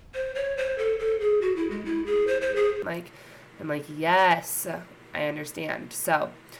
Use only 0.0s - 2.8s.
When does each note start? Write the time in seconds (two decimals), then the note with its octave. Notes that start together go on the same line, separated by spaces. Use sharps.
0.14 C5
0.35 C#5
0.57 C5
0.78 A4
0.99 A4
1.20 G#4
1.42 F#4
1.56 E4
1.70 G#3
1.85 E4
2.06 G#4
2.27 C5
2.42 C5
2.56 G#4